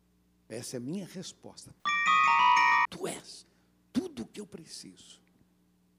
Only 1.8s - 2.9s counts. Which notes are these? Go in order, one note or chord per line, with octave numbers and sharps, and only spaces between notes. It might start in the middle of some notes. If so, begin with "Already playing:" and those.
D6 A#6 D7
C#6 D#6 B6 D#7
A#5 C#7 D#7
B5
A#6 C#7 D7
D6